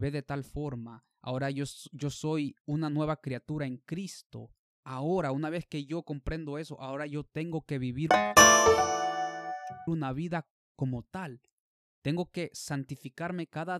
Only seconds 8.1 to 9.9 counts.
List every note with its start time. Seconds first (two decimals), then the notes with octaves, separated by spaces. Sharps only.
8.11 G#3 F#5 A6
8.37 E3 A3 F4 D5 C6 D6
8.66 A4
8.78 F#5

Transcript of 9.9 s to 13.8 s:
una vida como tal. Tengo que santificarme cada